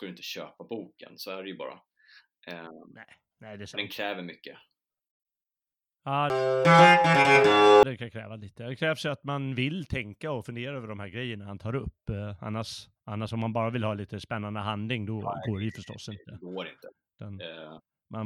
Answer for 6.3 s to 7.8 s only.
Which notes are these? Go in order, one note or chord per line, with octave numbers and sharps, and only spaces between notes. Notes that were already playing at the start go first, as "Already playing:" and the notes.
Already playing: C3
E3
F3
E3
C#3
C#3
C3
G#2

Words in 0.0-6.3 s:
du inte köpa boken. Så är det ju bara. Eh, nej, nej, det. Den kräver mycket. Ja,